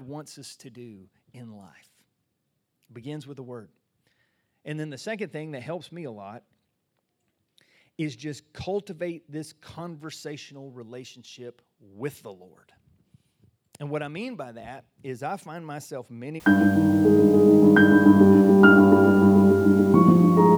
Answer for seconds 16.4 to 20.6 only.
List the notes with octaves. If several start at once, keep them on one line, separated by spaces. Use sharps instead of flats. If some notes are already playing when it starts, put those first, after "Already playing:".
G2 G6
G2
D#3
D#3
G#3
G2
G#3
D#3
G2
G2 G6
G2
G2
G3
G2
G3
G2 F6
G2
G3
G2
G2
G3
G3
G2
G3
F3 C#6
F3
G2
G#3 A#5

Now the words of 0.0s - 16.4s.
wants us to do in life. It begins with the Word. And then the second thing that helps me a lot is just cultivate this conversational relationship with the Lord. And what I mean by that is I find myself many,